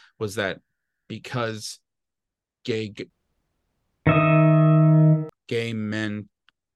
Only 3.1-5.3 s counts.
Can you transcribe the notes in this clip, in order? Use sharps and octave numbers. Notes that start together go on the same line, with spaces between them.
D#3 E5 D#6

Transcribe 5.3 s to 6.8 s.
gay men